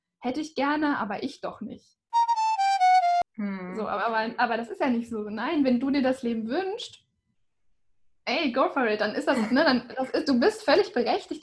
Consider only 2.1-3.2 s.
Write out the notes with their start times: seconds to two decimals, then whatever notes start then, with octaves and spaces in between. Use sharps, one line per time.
2.13 A#5
2.27 A#5
2.35 A5
2.57 G5
2.79 F#5
3.01 F5